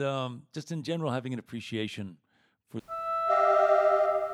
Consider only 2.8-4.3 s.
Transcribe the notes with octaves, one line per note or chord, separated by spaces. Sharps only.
E5
G4 D#5 F5